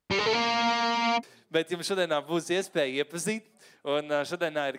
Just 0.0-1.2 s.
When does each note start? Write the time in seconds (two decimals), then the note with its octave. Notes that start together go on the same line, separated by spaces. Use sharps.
0.11 G3
0.19 G#3
0.26 A3
0.33 A#3